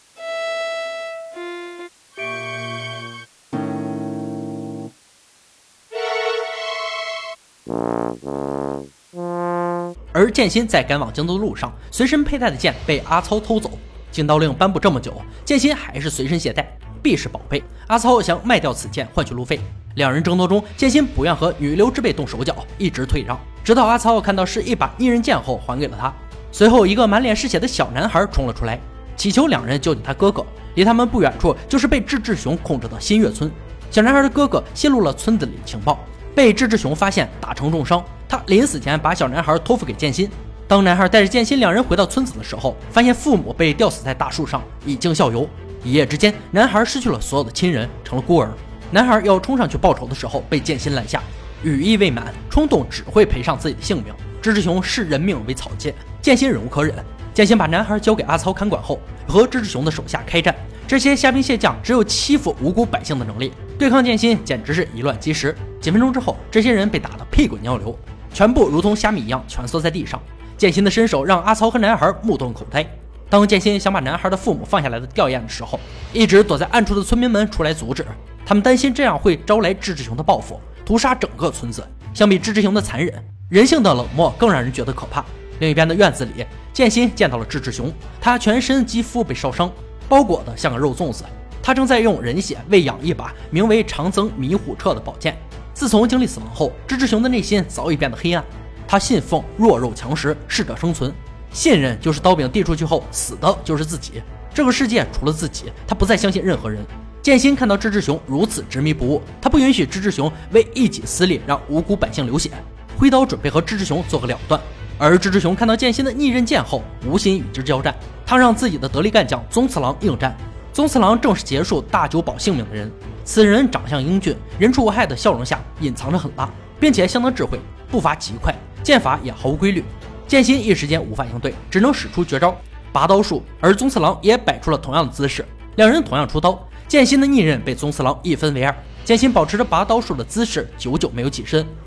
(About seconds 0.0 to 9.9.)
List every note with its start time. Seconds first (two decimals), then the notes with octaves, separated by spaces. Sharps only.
0.19 E5
1.34 F4
2.17 A#2 G4 E5 C#6 G6 C#7 D7
3.53 A2 D#3 C#4
5.89 A4 A#4 E5 F#5 C#6
6.47 E5 C6 C#6
7.67 A#1
8.23 C#2
9.15 F3